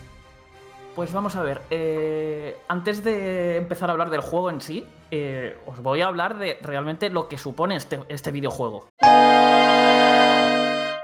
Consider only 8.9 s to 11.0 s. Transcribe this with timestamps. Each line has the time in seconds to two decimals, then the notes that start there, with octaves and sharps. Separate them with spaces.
9.03 D3 B3 D#5 F5 G#5 C6 G6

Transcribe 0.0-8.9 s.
Pues vamos a ver, eh, antes de empezar a hablar del juego en sí, eh, os voy a hablar de realmente lo que supone este, este, videojuego.